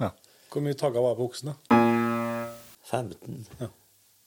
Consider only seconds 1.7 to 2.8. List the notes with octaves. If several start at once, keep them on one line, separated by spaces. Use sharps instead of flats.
A#2 G#5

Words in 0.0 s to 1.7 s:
Ja. Hvor mye tagger var det på oksen, da?